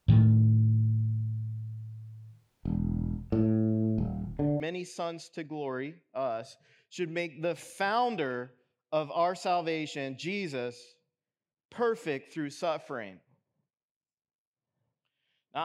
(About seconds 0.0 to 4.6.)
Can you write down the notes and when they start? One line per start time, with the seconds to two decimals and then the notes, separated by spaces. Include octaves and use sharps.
0.08 A2 D#3 A3
2.65 E1
3.32 A2
3.98 D#1
4.39 D3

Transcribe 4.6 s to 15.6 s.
many sons to glory, us, should make the founder of our salvation, Jesus, perfect through suffering. Now,